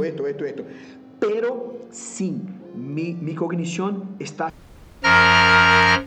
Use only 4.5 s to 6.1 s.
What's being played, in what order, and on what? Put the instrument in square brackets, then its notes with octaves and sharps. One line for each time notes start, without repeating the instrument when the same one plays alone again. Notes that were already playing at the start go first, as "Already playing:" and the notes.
[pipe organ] F#2 F3 A#4 A#5 F6 A#6